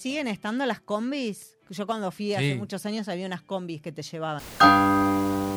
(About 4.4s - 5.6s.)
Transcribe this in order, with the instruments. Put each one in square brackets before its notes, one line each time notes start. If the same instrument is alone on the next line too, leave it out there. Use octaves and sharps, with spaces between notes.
[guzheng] G2 F5 [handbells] G5 D#6 G6